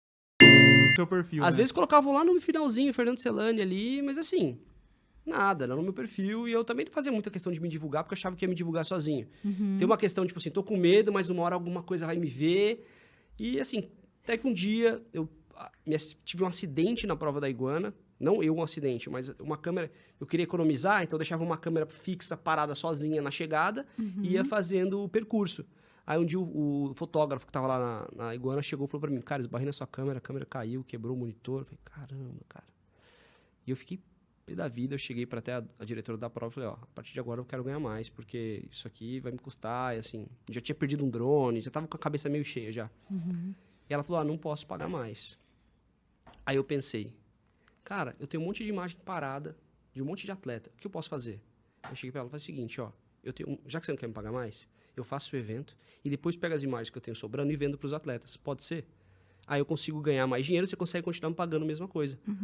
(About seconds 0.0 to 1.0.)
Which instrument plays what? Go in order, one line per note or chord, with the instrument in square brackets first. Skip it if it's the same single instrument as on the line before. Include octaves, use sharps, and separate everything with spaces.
[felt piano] A#1 A#2 C#3 [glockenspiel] A6 C7 F7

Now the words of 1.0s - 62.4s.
seu perfil. Às né? vezes colocavam lá no finalzinho Fernando Celani ali, mas assim, nada, não no meu perfil. E eu também não fazia muita questão de me divulgar, porque eu achava que ia me divulgar sozinho. Uhum. Tem uma questão, tipo assim, tô com medo, mas uma hora alguma coisa vai me ver. E assim, até que um dia eu tive um acidente na prova da iguana. Não eu um acidente, mas uma câmera. Eu queria economizar, então eu deixava uma câmera fixa parada sozinha na chegada e ia fazendo o percurso. Aí um dia o, o fotógrafo que tava lá na, na iguana chegou e falou pra mim: Cara, esbarrei na sua câmera, a câmera caiu, quebrou o monitor. Eu falei: Caramba, cara. E eu fiquei pé da vida. Eu cheguei para até a, a diretora da prova e falei: Ó, a partir de agora eu quero ganhar mais, porque isso aqui vai me custar. E assim, já tinha perdido um drone, já tava com a cabeça meio cheia já. E ela falou: Ah, não posso pagar mais. Aí eu pensei: Cara, eu tenho um monte de imagem parada de um monte de atleta. O que eu posso fazer? Eu cheguei para ela e falei o seguinte: Ó, eu tenho, já que você não quer me pagar mais, eu faço o evento e depois pego as imagens que eu tenho sobrando e vendo para os atletas. Pode ser? Aí eu consigo ganhar mais dinheiro, você consegue continuar me pagando a mesma coisa.